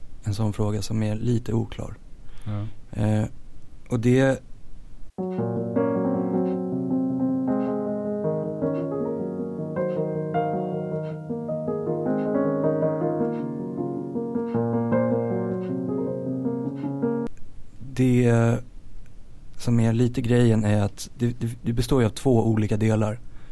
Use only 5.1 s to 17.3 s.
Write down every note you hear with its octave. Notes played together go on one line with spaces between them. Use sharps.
F#3
A#2
A#2
A#3 C#4
F#3
C4
F#3
F#3 C4
F#3
C3
C3 C4
C3
C4
C3
G#3 C4
G#3
G#3
G#3
D#3
D#3
D#3 C#4
D#3 F4
G#4
A#3 A#4
F#3
A#3
D#3
F#3 C5
D#3
D#3
D#3 F5
F#3
D#3
D#3
D#3
A#3
D#3 D#5
A#3 G#4
D#3 F4
G#3 C4
G#3
C#4
D#3
D#3 D#4
D#3 D#4
D#3 F4
A#3
C#3
F#3
C#3 F4
C#3
A#3
A#3
A#2
A#3
A#2 C5
A#3
F#3
F#3
C3
C3 G#4
A#4
C3 C5
C3
A#3
C#3
C#3
A#3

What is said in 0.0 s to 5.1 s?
en sån fråga som är lite oklar. Ja. Eh, och det,